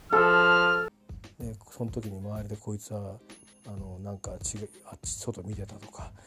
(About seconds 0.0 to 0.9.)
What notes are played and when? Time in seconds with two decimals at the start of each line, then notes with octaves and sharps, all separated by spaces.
0.13 F3 A4 F6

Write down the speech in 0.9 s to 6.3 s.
でその時に周りでこいつはあのなんかちあっち外見てたとか。